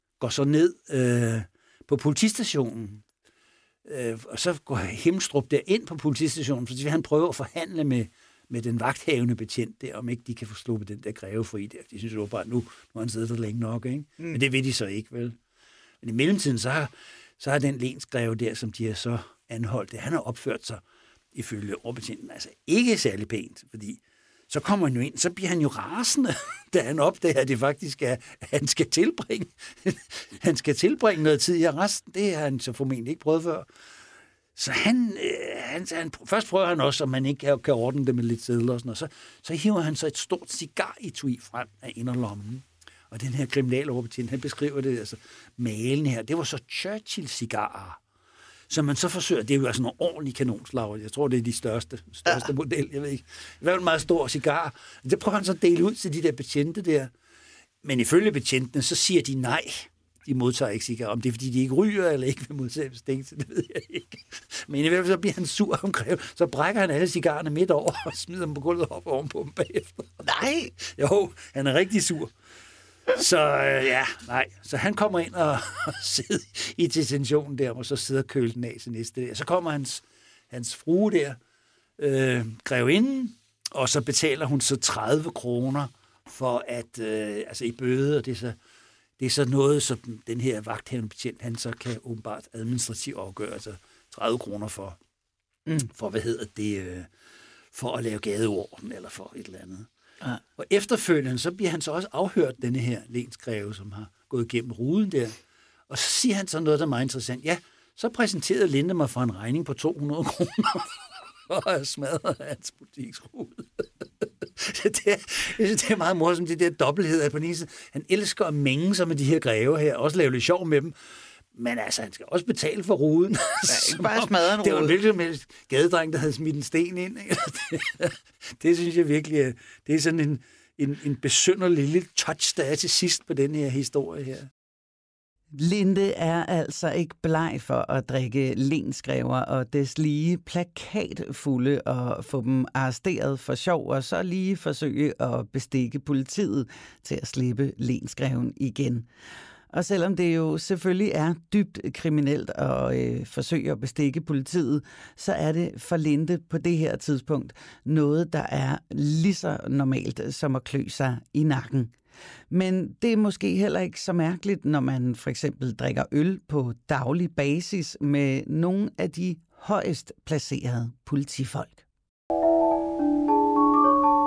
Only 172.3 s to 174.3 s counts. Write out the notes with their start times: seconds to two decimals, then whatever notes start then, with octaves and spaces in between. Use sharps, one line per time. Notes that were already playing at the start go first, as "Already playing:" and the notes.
Already playing: E4 B4 D5 E5 F#5 G#5
172.42 E4 E5
172.61 A5
172.71 D5 G#5
172.99 D4
173.28 G#4 A5
173.56 D4 C#6
173.74 D6
173.84 C#5 C#6
174.03 A5